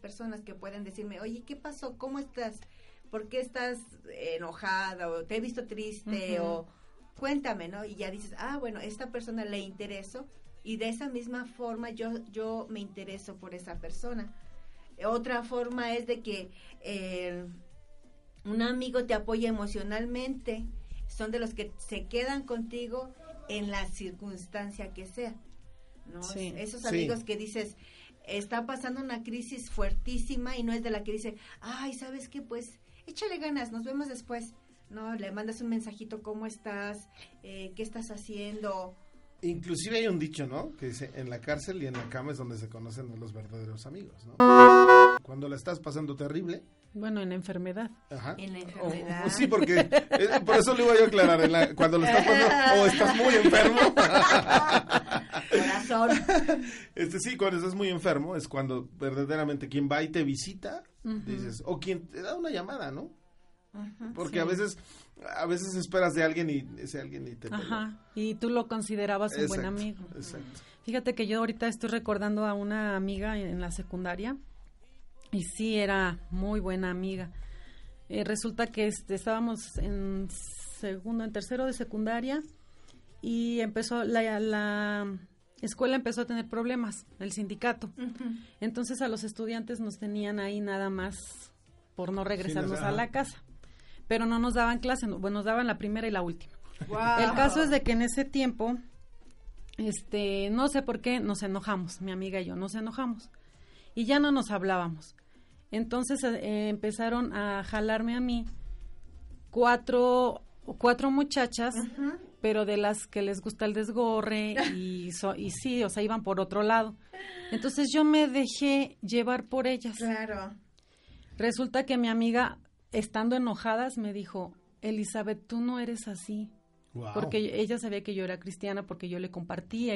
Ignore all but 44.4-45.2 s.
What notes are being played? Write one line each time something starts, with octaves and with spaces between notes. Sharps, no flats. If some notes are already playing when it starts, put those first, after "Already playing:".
Already playing: B3
F#4
B4
F#4
F#4 B4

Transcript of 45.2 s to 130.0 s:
Cuando la estás pasando terrible. Bueno, en enfermedad. Ajá. En la enfermedad. sí, porque eh, por eso lo iba yo a aclarar. cuando lo estás pasando, o estás muy enfermo. Corazón. Este sí, cuando estás muy enfermo es cuando verdaderamente quien va y te visita, dices, o quien te da una llamada, ¿no? Porque a veces a veces esperas de alguien y ese alguien y te Ajá. Y tú lo considerabas un buen amigo. Exacto. Fíjate que yo ahorita estoy recordando a una amiga en, la secundaria y sí era muy buena amiga. Eh, resulta que este, estábamos en segundo, en tercero de secundaria y empezó la, la escuela empezó a tener problemas, el sindicato. Entonces a los estudiantes nos tenían ahí nada más por no regresarnos a la casa pero no nos daban clase, bueno, nos daban la primera y la última. El caso es de que en ese tiempo, este, no sé por qué, nos enojamos, mi amiga y yo, nos enojamos. Y ya no nos hablábamos. Entonces eh, empezaron a jalarme a mí cuatro, cuatro muchachas, pero de las que les gusta el desgorre y, y sí, o sea, iban por otro lado. Entonces yo me dejé llevar por ellas. Claro. Resulta que mi amiga estando enojadas, me dijo, Elizabeth, tú no eres así. Porque ella sabía que yo era cristiana porque yo le compartía